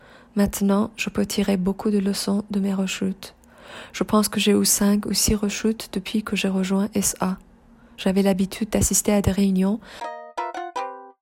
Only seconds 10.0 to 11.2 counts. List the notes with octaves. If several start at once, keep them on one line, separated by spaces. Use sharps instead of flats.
A#3 D#5
F4 A#4 B4 E5
F4 F#5
C4 G4 B4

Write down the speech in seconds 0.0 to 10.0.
Maintenant, je peux tirer beaucoup de leçons de mes rechutes. Je pense que j'ai eu cinq ou six rechutes depuis que j'ai rejoint SA. J'avais l'habitude d'assister à des réunions